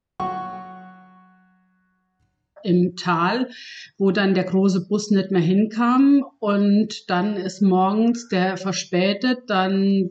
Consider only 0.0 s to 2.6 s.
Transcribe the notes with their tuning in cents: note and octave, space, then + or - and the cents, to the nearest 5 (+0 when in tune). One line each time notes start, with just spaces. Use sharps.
F#3 +0 F#4 +0 C#6 +0